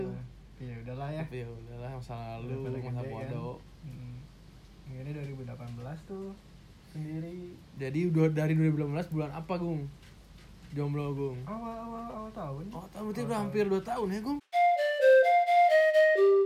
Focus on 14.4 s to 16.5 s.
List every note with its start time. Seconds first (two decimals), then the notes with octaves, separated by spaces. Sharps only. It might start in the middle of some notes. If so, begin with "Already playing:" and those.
14.53 F5
14.77 D5
15.01 C5
15.24 F5
15.47 F5
15.70 D#5
15.94 D#5
16.17 G4